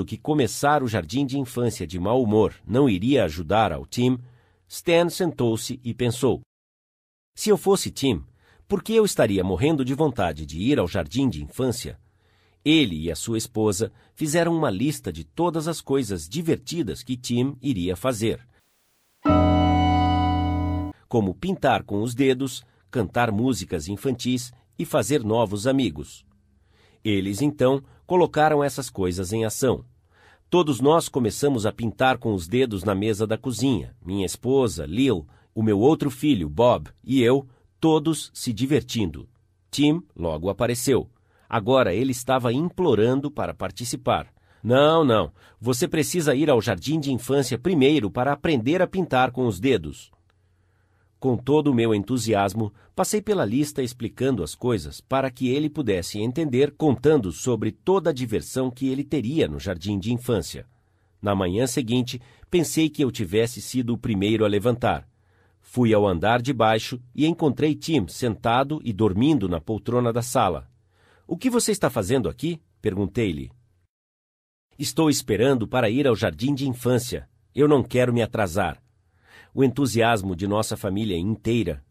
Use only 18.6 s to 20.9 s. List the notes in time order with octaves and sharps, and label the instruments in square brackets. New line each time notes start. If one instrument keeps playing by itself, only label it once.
[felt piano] F1 D#5 E6 [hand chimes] D4 [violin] F#5 B5